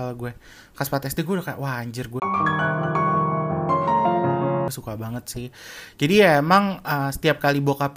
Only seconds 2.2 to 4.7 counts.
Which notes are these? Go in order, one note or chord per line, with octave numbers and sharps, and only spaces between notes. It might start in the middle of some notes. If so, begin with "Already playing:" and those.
G3 C#6
D6
D#3
G#6
C3 F#6
F2
F#6
G3 C#6
D#3
C3
F2
C#4 C6
A3 A#5
F3 F5
C#3
C#4